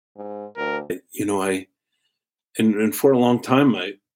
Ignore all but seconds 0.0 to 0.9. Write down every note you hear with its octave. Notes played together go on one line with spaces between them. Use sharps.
G#2
D2 A#4